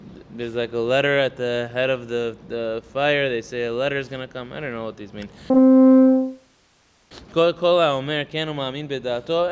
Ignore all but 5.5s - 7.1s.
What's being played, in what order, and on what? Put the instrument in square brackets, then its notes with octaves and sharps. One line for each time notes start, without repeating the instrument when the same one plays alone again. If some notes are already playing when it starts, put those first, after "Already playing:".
Already playing: [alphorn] C4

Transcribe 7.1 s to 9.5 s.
Kol- kol ha'omer ken u'ma'amin b'da'ato.